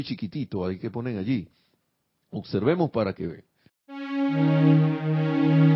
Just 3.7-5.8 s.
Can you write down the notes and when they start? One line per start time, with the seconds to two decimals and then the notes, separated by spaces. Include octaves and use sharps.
3.87 C#4
4.27 D#3
5.11 C#4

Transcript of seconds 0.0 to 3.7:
chiquitito, hay que ponen allí. Observemos para que vean.